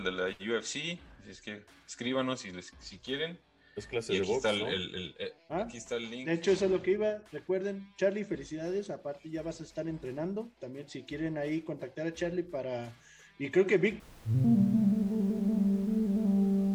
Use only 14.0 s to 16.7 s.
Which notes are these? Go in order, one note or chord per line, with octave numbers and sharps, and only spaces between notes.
A2
C3
A#3
G3
G3
A3
G3
A3
G3
A3
G3
A3
G3
A3
G3
A3
G3
A3
G3